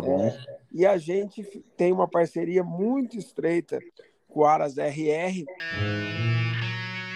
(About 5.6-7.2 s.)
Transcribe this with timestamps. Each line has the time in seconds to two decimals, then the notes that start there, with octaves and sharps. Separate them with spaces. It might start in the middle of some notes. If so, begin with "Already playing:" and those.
Already playing: E3
5.72 G#2
6.18 A#2
6.62 F#3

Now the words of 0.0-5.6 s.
bom. É, e a gente tem uma parceria muito estreita com o Aras RR,